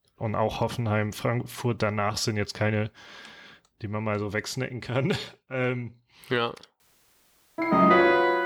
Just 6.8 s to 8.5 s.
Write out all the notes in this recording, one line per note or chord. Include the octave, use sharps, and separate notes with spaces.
E4 C7
C#2 F#2 D#5
F4 F#4 B4 C#5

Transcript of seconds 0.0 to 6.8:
und auch Hoffenheim, Frankfurt danach sind jetzt keine, die man mal so wegsnacken kann. ähm, ja